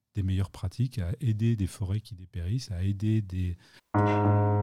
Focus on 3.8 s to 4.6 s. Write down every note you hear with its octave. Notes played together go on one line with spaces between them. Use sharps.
G#2
G#2